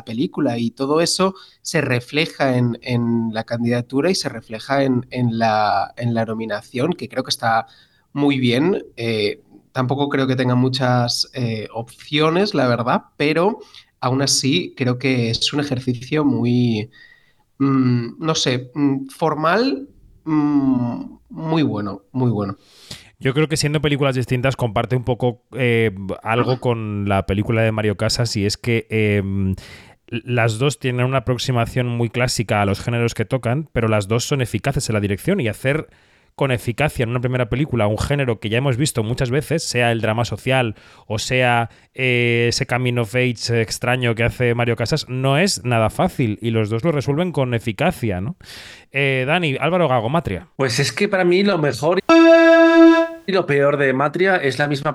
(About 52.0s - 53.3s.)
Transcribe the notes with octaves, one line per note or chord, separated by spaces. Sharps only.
E4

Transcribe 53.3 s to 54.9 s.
y lo peor de Matria es la misma